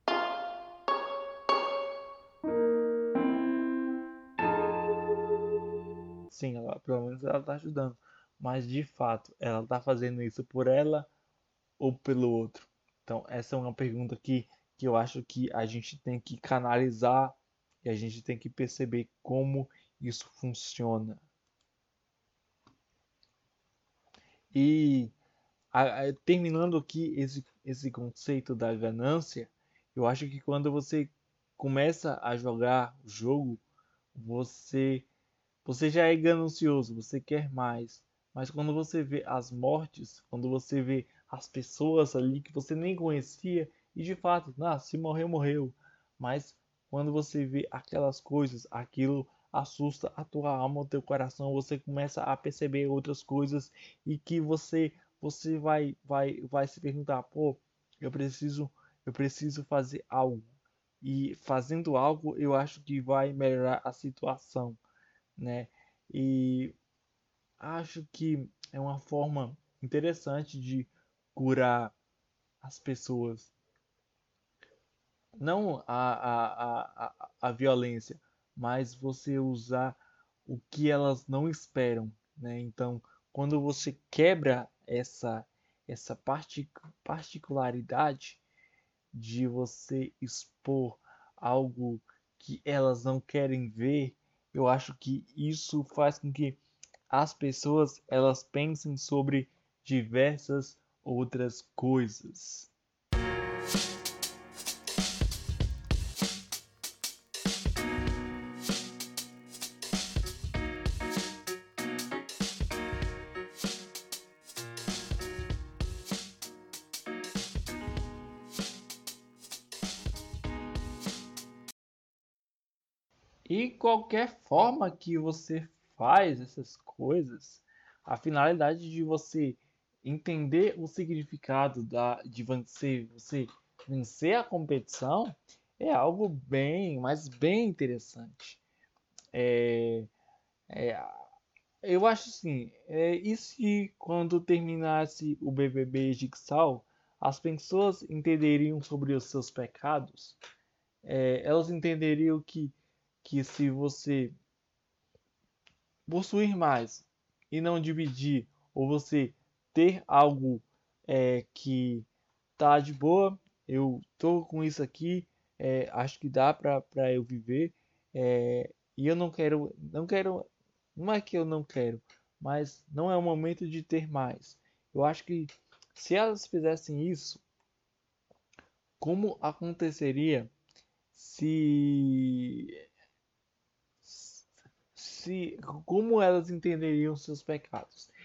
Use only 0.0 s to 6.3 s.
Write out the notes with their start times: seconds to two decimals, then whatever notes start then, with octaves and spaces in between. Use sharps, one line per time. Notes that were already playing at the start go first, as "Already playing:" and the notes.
0.08 F4
0.88 C#5
1.49 C#5
2.44 A#3 D#4
3.15 C4 E4
4.39 F2 D#4 G#4 A5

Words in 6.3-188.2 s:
Sim, ela, pelo menos ela está ajudando. Mas de fato, ela está fazendo isso por ela ou pelo outro. Então, essa é uma pergunta que, que eu acho que a gente tem que canalizar e a gente tem que perceber como isso funciona. E a, a, terminando aqui esse, esse conceito da ganância, eu acho que quando você começa a jogar o jogo, você você já é ganancioso, você quer mais. Mas quando você vê as mortes, quando você vê as pessoas ali que você nem conhecia, e de fato, ah, se morreu, morreu. Mas quando você vê aquelas coisas, aquilo assusta a tua alma, o teu coração, você começa a perceber outras coisas e que você você vai vai vai se perguntar, pô, eu preciso eu preciso fazer algo. E fazendo algo, eu acho que vai melhorar a situação, né? E acho que é uma forma interessante de curar as pessoas. Não a, a, a, a, violência, mas você usar o que elas não esperam. Né? Então, quando você quebra essa, essa particularidade de você expor algo que elas não querem ver, eu acho que isso faz com que as pessoas elas pensem sobre diversas outras coisas. E qualquer forma que você faz essas coisas, a finalidade de você entender o significado da, de vencer, você vencer a competição é algo bem, mas bem interessante. É, é, eu acho assim, é, e se quando terminasse o BBB Jigsaw, as pessoas entenderiam sobre os seus pecados? É, elas entenderiam que, que se você possuir mais e não dividir, ou você ter algo é, que tá de boa, eu tô com isso aqui, é, acho que dá para eu viver, é, e eu não quero, não quero, não é que eu não quero, mas não é o momento de ter mais. Eu acho que se elas fizessem isso, como aconteceria se se como elas entenderiam seus pecados.